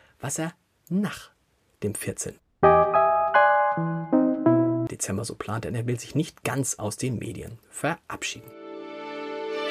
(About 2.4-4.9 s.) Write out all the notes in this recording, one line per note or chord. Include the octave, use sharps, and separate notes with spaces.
E2 G4 D#5 G#5 D6
E5 G#5 D#6
D5 G#5 C6 F#6
E3
C4 D#4
B2 E4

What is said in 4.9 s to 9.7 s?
Dezember so plant, denn er will sich nicht ganz aus den Medien verabschieden.